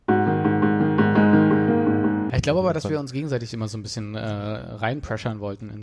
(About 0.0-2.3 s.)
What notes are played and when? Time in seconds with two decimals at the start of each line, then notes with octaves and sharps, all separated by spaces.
0.08 G#2 F#4
0.27 D#3
0.44 G#2
0.62 G#2
0.80 D#3
0.98 G#2
1.15 G#2 G#3
1.33 D#3
1.50 G#2
1.68 D#3 A#3
1.86 G#2
2.04 G#2